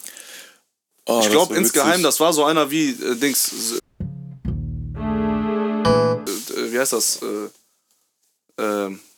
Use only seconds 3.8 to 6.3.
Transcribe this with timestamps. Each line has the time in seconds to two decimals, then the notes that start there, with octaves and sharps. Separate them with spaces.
4.00 C#3 F3
4.45 A#1 D#2
4.96 A3 D4 G#4
5.85 A#2 E3 A#3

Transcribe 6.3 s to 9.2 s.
äh, wie heißt das? Äh, äh,